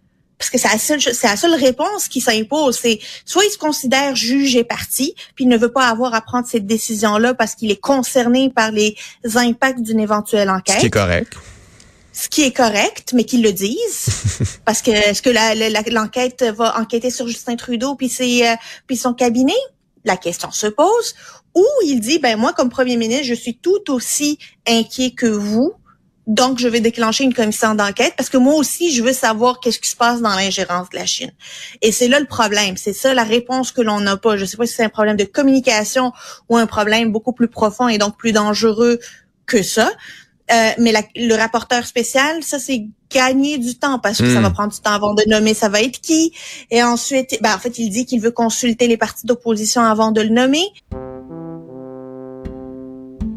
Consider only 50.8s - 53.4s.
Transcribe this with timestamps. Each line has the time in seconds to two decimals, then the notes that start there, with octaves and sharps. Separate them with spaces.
50.91 C3 C4
51.29 E3
51.68 C3
52.45 C4
53.20 A3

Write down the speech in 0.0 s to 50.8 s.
Parce que c'est la seule, c'est la seule réponse qui s'impose. C'est soit il se considère jugé parti, puis il ne veut pas avoir à prendre cette décision-là parce qu'il est concerné par les impacts d'une éventuelle enquête. Ce qui est correct ce qui est correct, mais qu'ils le disent, parce que est-ce que l'enquête va enquêter sur Justin Trudeau puis c'est euh, puis son cabinet La question se pose. Ou il dit ben moi comme premier ministre je suis tout aussi inquiet que vous, donc je vais déclencher une commission d'enquête parce que moi aussi je veux savoir qu'est-ce qui se passe dans l'ingérence de la Chine. Et c'est là le problème, c'est ça la réponse que l'on n'a pas. Je sais pas si c'est un problème de communication ou un problème beaucoup plus profond et donc plus dangereux que ça. Euh, mais la- le rapporteur spécial, ça c'est gagner du temps parce que ça Hmm. va prendre du temps avant de nommer ça va être qui. Et ensuite, ben, en fait, il dit qu'il veut consulter les partis d'opposition avant de le nommer,